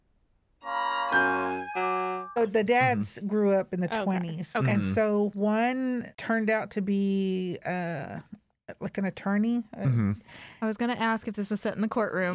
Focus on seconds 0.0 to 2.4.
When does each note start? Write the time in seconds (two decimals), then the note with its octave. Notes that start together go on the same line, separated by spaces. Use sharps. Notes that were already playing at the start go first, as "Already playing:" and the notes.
0.64 A#3 C#4 F4 A#5 B5
1.12 F#2 G#5 G6
1.76 F#3 D6